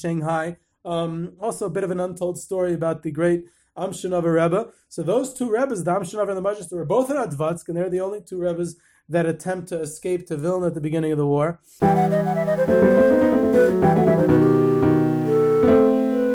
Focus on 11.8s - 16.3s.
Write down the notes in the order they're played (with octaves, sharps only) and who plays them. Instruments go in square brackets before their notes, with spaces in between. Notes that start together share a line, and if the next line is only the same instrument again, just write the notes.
[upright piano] E3 G3 [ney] G5
[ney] F#5
D#5
F#5
E5
D#5
C5
[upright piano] F#3 A3 [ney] C5
[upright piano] G3 B3
A3 C4
B3 D#4
B3 D#4
A3 C4
A3 C4
[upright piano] F#3 A3 [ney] B4
[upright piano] F#3 A3
[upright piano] E3 G3 [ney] G5
[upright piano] F#3 A3 [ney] F#5
[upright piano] E3 G3 [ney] E5
[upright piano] D#3 F#3 [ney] C5
[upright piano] B2 D#3 [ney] B4
[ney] G4
[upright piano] B2 D#3
[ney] A4
[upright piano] B3
A3 C4
[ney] B4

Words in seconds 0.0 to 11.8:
Shanghai. Um, also, a bit of an untold story about the great Amshinover Rebbe. So those two Rebbes, the Amshinover and the Modzitzer, were both in Otvatsk, and they're the only two Rebbes that attempt to escape to Vilna at the beginning of the war,